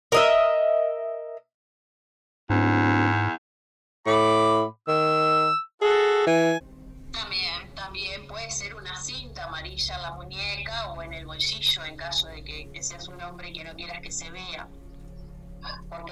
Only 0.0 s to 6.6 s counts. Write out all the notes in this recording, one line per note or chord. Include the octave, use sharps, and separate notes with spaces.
A#4 D#5 E5
D1 E2 G#2
A2 B5 D6
D#3 E6
F#4 G#4 A4
E3 G#5